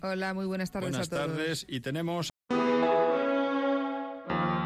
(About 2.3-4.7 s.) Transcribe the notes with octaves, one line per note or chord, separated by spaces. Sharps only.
E3 B3 G4 G#4 D#6
B4 E5 G#5
C#4
D#2 F3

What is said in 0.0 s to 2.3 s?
Hola, muy buenas tardes Buenas a todos. tardes. Y tenemos